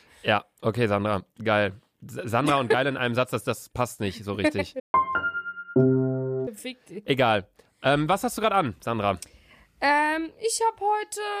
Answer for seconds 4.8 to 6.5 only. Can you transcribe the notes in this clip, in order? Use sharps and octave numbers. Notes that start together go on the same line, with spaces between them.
C6
F6
C3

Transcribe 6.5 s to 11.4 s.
Fick dich. Egal. Ähm, was hast du gerade an, Sandra? Ähm, ich habe heute